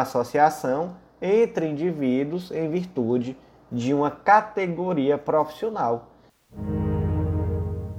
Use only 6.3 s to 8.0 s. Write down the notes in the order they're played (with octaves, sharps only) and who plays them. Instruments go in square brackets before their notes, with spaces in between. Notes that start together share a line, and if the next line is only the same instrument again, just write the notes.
[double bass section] F1 A#1 F2 G#2 D#3 G#3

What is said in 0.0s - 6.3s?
associação entre indivíduos em virtude de uma categoria profissional.